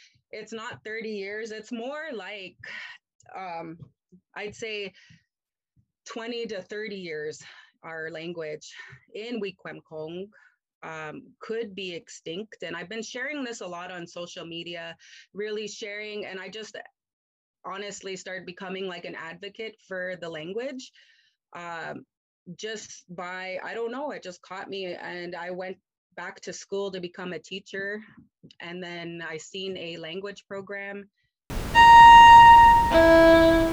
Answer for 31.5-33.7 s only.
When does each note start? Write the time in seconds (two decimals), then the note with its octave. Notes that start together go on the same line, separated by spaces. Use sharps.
31.75 A#5
32.91 E4